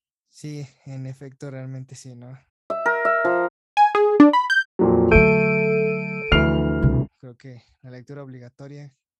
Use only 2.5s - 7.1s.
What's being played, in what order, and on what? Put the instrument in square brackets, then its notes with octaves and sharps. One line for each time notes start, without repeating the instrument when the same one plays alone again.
[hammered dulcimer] E5
A#4
E5
F3
[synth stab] G#5
G#4
D4
B5
G6
[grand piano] F2 A#2 F#3
[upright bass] D3 F#3 [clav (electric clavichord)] A3 [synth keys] A4 D7 D#7 [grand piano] G6
[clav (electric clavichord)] D2 E3 [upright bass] F3 D4 [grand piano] F6 C7 F7
[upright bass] C2 B2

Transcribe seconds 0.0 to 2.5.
sí, en efecto, realmente sí, ¿no?